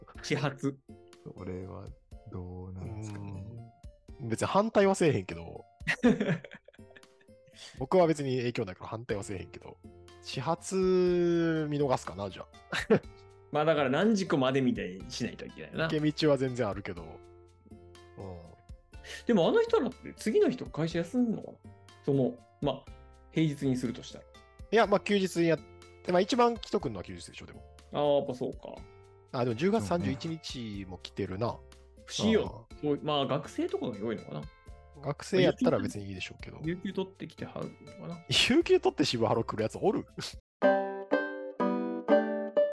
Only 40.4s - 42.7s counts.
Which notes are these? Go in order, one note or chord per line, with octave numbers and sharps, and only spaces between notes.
G3 C4 G4 D5
D4 G4 C5
G3 B3 E4
A3 D4 G4 D5
D5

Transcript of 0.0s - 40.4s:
始発。それはどうなんですかね。別に反対はせえへんけど、僕は別に影響ないから反対はせえへんけど、始発見逃すかな、じゃあ。まあだから何時個までみたいにしないといけないよな。受け道は全然あるけど、うん。でもあの人らって次の人会社休んのかな？その、まあ、平日にするとしたら。いや、まあ休日にやって、まあ一番来とくんのは休日でしょ、でも。ああ、やっぱそうか。あ、でも10月そうね31日も来てるな。不思議よ。まあ学生とかが良いのかな学生やったら別にいいでしょうけど。有給取ってきてはるのかな 有給取って渋ハロ来るやつおる？